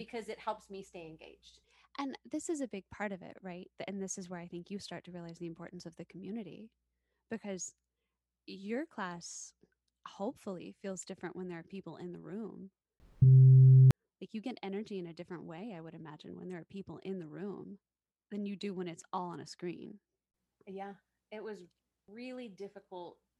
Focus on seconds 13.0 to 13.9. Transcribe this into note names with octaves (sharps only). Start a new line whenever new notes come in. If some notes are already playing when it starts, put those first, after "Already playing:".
C3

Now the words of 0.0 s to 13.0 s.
because it helps me stay engaged. And this is a big part of it, right? And this is where I think you start to realize the importance of the community because your class hopefully feels different when there are people in the room.